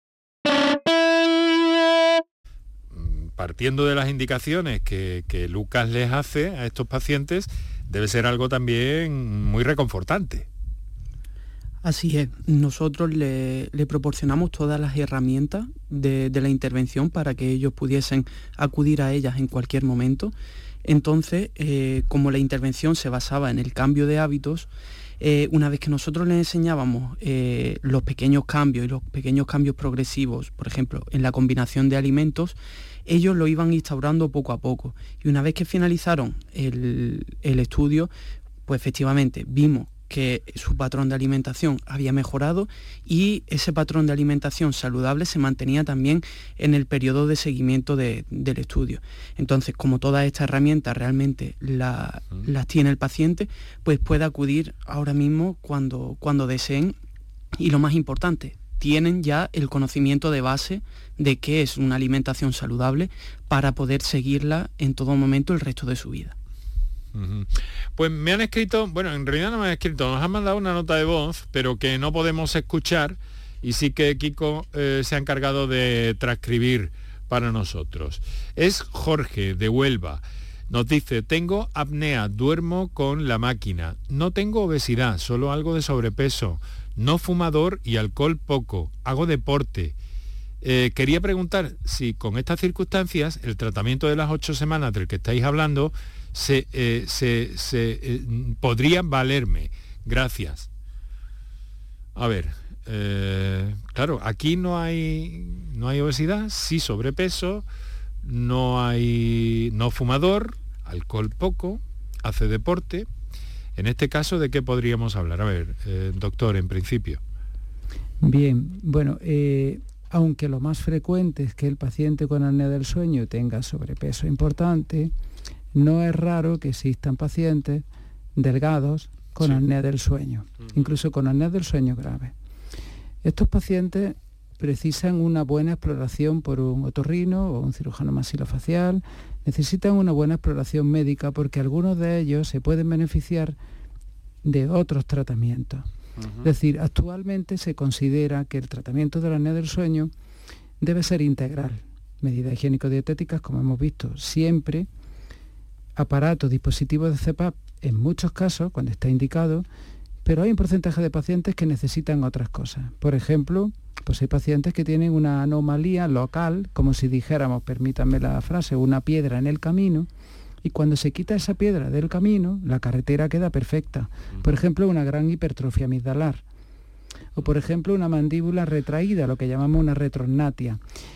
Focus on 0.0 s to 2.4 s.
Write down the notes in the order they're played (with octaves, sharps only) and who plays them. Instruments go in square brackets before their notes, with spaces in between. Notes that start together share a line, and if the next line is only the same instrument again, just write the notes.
[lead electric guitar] C#4 D4
E4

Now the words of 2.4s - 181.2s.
mm, partiendo de las indicaciones que, que Lucas les hace a estos pacientes, debe ser algo también muy reconfortante. Así es, nosotros le, le proporcionamos todas las herramientas de, de la intervención para que ellos pudiesen acudir a ellas en cualquier momento. Entonces, eh, como la intervención se basaba en el cambio de hábitos, eh, una vez que nosotros les enseñábamos eh, los pequeños cambios y los pequeños cambios progresivos, por ejemplo, en la combinación de alimentos, ellos lo iban instaurando poco a poco. Y una vez que finalizaron el, el estudio, pues efectivamente vimos que su patrón de alimentación había mejorado y ese patrón de alimentación saludable se mantenía también en el periodo de seguimiento de- del estudio. Entonces, como todas estas herramientas realmente la- las tiene el paciente, pues puede acudir ahora mismo cuando, cuando deseen y lo más importante, tienen ya el conocimiento de base de qué es una alimentación saludable para poder seguirla en todo momento el resto de su vida. Pues me han escrito, bueno, en realidad no me han escrito, nos han mandado una nota de voz, pero que no podemos escuchar y sí que Kiko eh, se ha encargado de transcribir para nosotros. Es Jorge de Huelva. Nos dice, tengo apnea, duermo con la máquina, no tengo obesidad, solo algo de sobrepeso, no fumador y alcohol poco, hago deporte. Eh, quería preguntar si con estas circunstancias el tratamiento de las ocho semanas del que estáis hablando se, eh, se- se, eh, podría valerme. Gracias. A ver, eh, claro, aquí no hay, no hay obesidad, sí sobrepeso, no hay no fumador, alcohol poco, hace deporte. En este caso, ¿de qué podríamos hablar? A ver, doctor, en principio. Bien, bueno, aunque lo más frecuente es que el paciente con apnea del sueño tenga sobrepeso importante, no es raro que existan pacientes delgados con apnea del sueño, incluso con apnea del sueño grave. Estos pacientes precisan una buena exploración por un otorrino o un cirujano masilofacial, necesitan una buena exploración médica porque algunos de ellos se pueden beneficiar de otros tratamientos. Es decir, actualmente se considera que el tratamiento de la apnea del sueño debe ser integral. Medidas higiénico-dietéticas, como hemos visto, siempre aparatos, dispositivos de CEPAP en muchos casos, cuando está indicado, pero hay un porcentaje de pacientes que necesitan otras cosas. Por ejemplo, pues hay pacientes que tienen una anomalía local, como si dijéramos, permítanme la frase, una piedra en el camino, y cuando se quita esa piedra del camino, la carretera queda perfecta. Por ejemplo, una gran hipertrofia amigdalar. O por ejemplo, una mandíbula retraída, lo que llamamos una retrognatia.